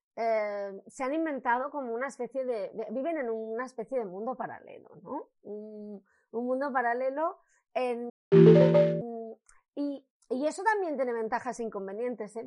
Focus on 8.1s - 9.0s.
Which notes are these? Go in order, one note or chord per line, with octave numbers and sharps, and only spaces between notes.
E3 A#3 F4 G4
A4
D5
C5
D5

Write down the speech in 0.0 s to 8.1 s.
eh, se han inventado como una especie de, viven en una especie de mundo paralelo, ¿no? Un, mundo paralelo